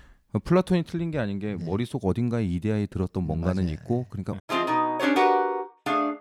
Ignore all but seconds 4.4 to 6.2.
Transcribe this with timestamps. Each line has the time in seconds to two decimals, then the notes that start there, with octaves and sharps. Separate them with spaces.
4.49 E3 F3 G#3 C4 F4
4.67 B2 D#4
4.99 C#4 D4 G4 C5 C#5
5.16 F#4 G4 A#4 B4 F#5
5.86 A3 D4 G#4 F5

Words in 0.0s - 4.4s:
플라톤이 틀린 게 아닌 게 머릿속 어딘가에 이데아에 들었던 뭔가는 맞아요. 있고 그러니까 네.